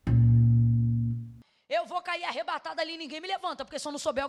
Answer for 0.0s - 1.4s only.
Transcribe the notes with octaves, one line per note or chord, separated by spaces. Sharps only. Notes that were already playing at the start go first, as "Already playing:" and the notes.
C#2 A#2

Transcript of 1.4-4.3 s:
eu vou cair arrebatada ali e ninguém me levanta, porque se eu não souber o